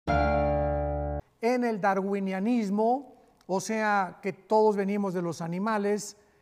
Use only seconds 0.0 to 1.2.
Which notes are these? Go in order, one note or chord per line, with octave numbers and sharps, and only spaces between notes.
D2 F5 F6 D7